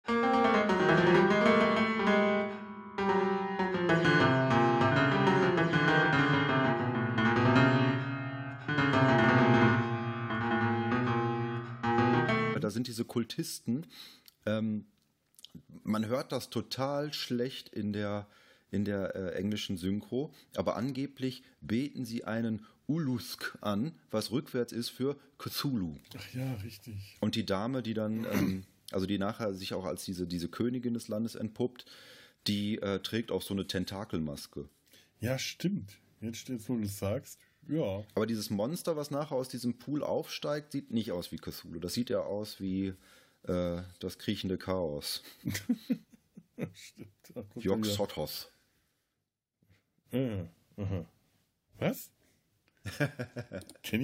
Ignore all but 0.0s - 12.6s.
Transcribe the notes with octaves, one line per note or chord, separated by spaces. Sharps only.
A#3
C4
A#3
A3
G#3
F#3
D#3
E3
F3
F#3
G3
G#3
A#3
A3
A3
A3
G3
G#3
G3
F#3
G3
F#3
F3
E3
D3
C3
A#2
C3
D3
C#3
G3
F#3
F3
E3
D3
D#3
D#3
C#3
D3
C#3
C3
A#2
B2
A2
A2
A#2
B2
C3
C#3
D3
C#3
C3
A#2
A2
C3
B2
A#2
A#2
A2
A#2
A2
A#2
A2
A#2
B2
A#2
A#2
B2
D#3
A3